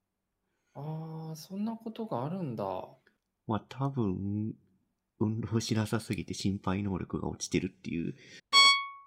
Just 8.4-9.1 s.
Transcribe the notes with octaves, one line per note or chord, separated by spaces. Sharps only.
C#6